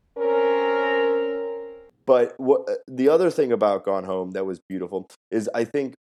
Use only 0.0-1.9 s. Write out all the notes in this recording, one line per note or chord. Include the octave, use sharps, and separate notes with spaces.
C4 C#4 A#4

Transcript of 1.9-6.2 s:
But what uh, the other thing about Gone Home that was beautiful is I think